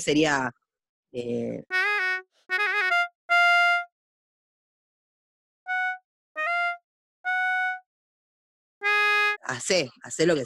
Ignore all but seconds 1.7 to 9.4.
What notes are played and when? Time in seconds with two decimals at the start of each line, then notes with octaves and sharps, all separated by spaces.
1.72 F#4
1.86 G#4
1.99 F#4
2.51 F#4
2.59 G#4
2.67 F#4
2.74 G#4
2.81 F#4
2.91 F5
3.31 F5
5.68 F#5
6.37 D#5
6.47 F5
7.26 F#5
8.84 G#4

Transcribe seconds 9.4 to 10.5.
hacé, hacé lo que